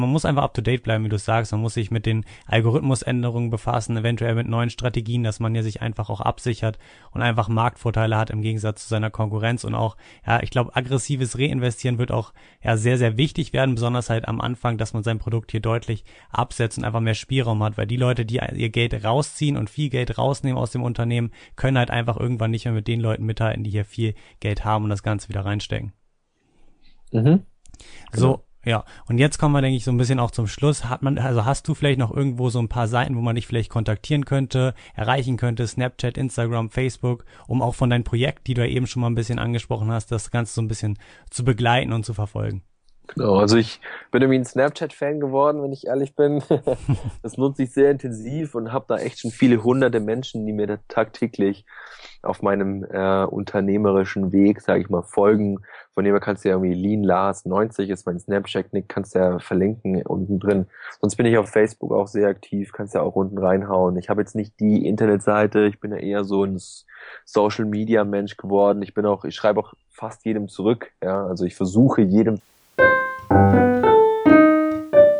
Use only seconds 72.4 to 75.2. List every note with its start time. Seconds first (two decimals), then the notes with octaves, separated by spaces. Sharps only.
72.79 C5
73.31 G2
73.53 B3
73.83 A4
74.26 D#4
74.93 D5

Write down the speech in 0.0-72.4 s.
man muss einfach up to date bleiben, wie du sagst. Man muss sich mit den Algorithmusänderungen befassen, eventuell mit neuen Strategien, dass man ja sich einfach auch absichert und einfach Marktvorteile hat im Gegensatz zu seiner Konkurrenz und auch, ja, ich glaube, aggressives Reinvestieren wird auch ja sehr, sehr wichtig werden, besonders halt am Anfang, dass man sein Produkt hier deutlich absetzt und einfach mehr Spielraum hat, weil die Leute, die ihr Geld rausziehen und viel Geld rausnehmen aus dem Unternehmen, können halt einfach irgendwann nicht mehr mit den Leuten mithalten, die hier viel Geld haben und das Ganze wieder reinstecken. Mhm. So, genau. ja. Und jetzt kommen wir, denke ich, so ein bisschen auch zum Schluss. Hat man, also hast du vielleicht noch irgendwo so ein paar Seiten, wo man dich vielleicht kontaktieren könnte, erreichen könnte, Snapchat, Instagram, Facebook, um auch von deinem Projekt, die du ja eben schon mal ein bisschen angesprochen hast, das Ganze so ein bisschen zu begleiten und zu verfolgen? Genau, also ich bin irgendwie ein Snapchat-Fan geworden, wenn ich ehrlich bin. das nutze ich sehr intensiv und habe da echt schon viele hunderte Menschen, die mir da tagtäglich auf meinem äh, unternehmerischen Weg, sage ich mal, folgen. Von dem her kannst du ja irgendwie Lean Lars 90 ist mein Snapchat-Nick, kannst du ja verlinken unten drin. Sonst bin ich auf Facebook auch sehr aktiv, kannst ja auch unten reinhauen. Ich habe jetzt nicht die Internetseite, ich bin ja eher so ein Social Media Mensch geworden. Ich bin auch, ich schreibe auch fast jedem zurück. Ja, also ich versuche jedem